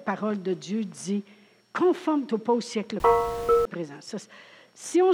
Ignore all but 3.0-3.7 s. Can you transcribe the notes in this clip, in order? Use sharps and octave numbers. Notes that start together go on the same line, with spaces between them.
A#4 F5 A#5 C#6
A#4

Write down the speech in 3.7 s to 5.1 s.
présent. si on